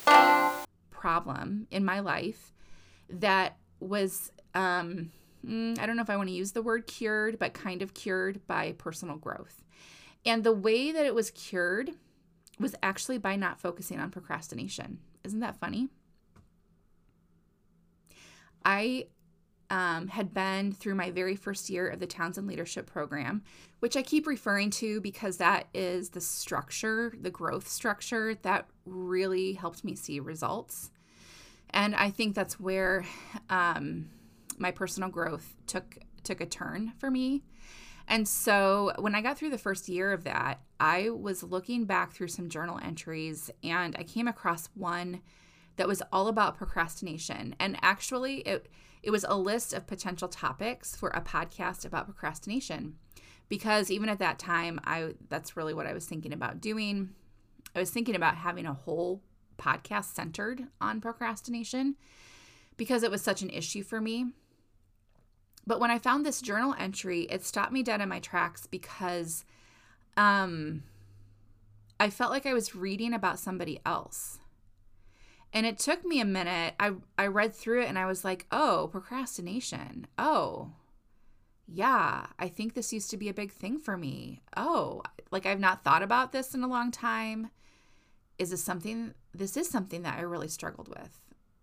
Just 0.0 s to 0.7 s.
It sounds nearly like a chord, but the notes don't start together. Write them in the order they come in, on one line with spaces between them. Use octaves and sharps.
D4 F3 C4